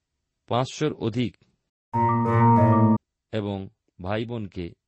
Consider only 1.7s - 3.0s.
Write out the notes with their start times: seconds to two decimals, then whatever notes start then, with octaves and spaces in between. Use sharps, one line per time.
1.94 A#2 A#5
2.09 D6
2.25 A#2 A#4
2.40 A#5
2.56 A2 D#5
2.72 D6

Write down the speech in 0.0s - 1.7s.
পাঁচশোর অধিক